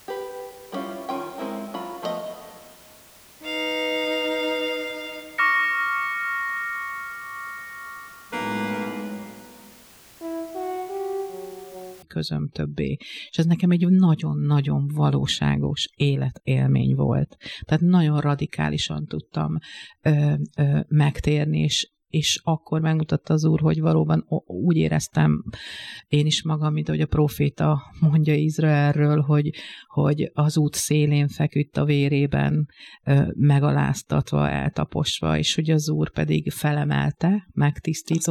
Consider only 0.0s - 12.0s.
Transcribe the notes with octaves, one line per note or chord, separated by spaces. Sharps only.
G4 B4
G3 B3 C#4 E4 F4
D#3 C#4 F4 G5
G#3 A#3 C4 E4 A#4
F#3 F4 B5
F3 A3 B3 G#4 D#5
D#4 B4 F5
C#6 D6 F6 A#6 C#7
B1 A2 G#3 A#3 B4
E4
F#4
G4
F#3
F#3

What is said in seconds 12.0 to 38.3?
közöm többé. És ez nekem egy nagyon-nagyon valóságos életélmény volt. Tehát nagyon radikálisan tudtam ö, ö, megtérni, és és akkor megmutatta az Úr, hogy valóban úgy éreztem én is magam, mint ahogy a proféta mondja Izraelről, hogy, hogy az út szélén feküdt a vérében, megaláztatva, eltaposva, és hogy az Úr pedig felemelte, megtisztította.